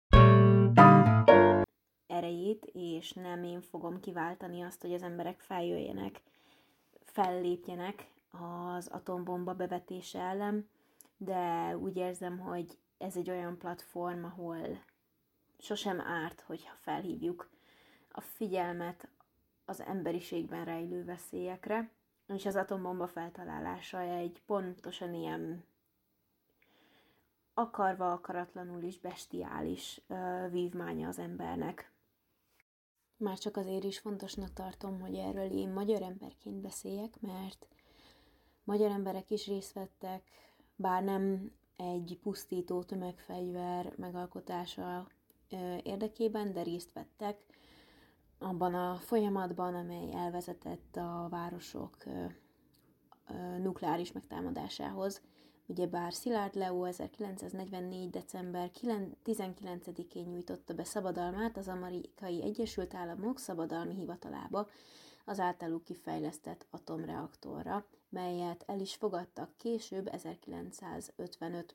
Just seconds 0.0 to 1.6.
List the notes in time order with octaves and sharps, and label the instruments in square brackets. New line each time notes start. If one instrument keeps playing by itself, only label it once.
[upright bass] A#2 [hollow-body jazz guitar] G3 A3 C#5
[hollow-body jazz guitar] D3 G3 D#4 [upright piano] F5 B5 D#6
[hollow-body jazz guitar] A2
[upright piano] G1 F4 C#5 [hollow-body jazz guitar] A#4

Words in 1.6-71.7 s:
erejét, és nem én fogom kiváltani azt, hogy az emberek feljöjjenek, fellépjenek az atombomba bevetése ellen, de úgy érzem, hogy ez egy olyan platform, ahol sosem árt, hogyha felhívjuk a figyelmet az emberiségben rejlő veszélyekre, és az atombomba feltalálása egy pontosan ilyen akarva akaratlanul is bestiális uh, vívmánya az embernek. Már csak azért is fontosnak tartom, hogy erről én magyar emberként beszéljek, mert magyar emberek is részt vettek, bár nem egy pusztító tömegfegyver megalkotása érdekében, de részt vettek abban a folyamatban, amely elvezetett a városok nukleáris megtámadásához, Ugyebár Szilárd Leo 1944. december 19-én nyújtotta be szabadalmát az Amerikai Egyesült Államok Szabadalmi Hivatalába az általuk kifejlesztett atomreaktorra, melyet el is fogadtak később 1955.